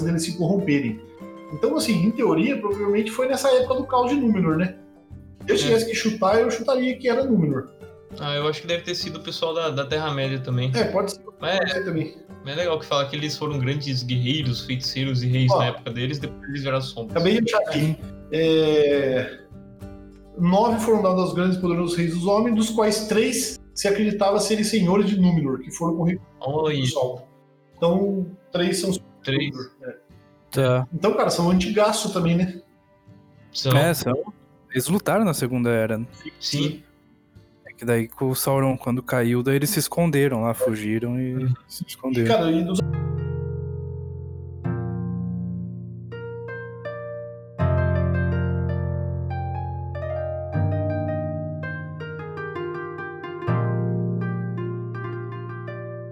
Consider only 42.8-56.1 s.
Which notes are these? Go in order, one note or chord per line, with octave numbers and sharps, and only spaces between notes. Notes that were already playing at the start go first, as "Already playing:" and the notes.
Already playing: F2 C3 D#3 A#4
G#4
A#4
A#2 F3 C4
A#4
C5
D5
F2 C3 F3 D#5
C5
D5
C5
A#4
D5
G5
G#5
D5
D#5
F5
G5
G2 D#3 A#3 G5
D#5
G5
D#5
C5
A#4
G#4
G4
F4
G4
G4
F4
F4
A#2 F3 G#3 C4 G4
G4
F4
G4
F4
G4
F4
G4
D5